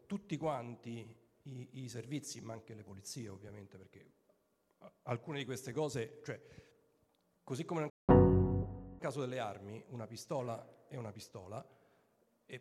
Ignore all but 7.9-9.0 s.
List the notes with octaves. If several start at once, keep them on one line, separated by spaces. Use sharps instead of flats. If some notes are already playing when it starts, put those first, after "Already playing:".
G1 F#2 B2 B3 A#5